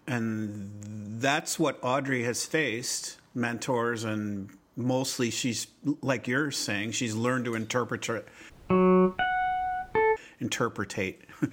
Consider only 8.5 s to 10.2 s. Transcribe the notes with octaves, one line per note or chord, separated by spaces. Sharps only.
F#3
F#5
A4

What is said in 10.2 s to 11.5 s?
interpretate,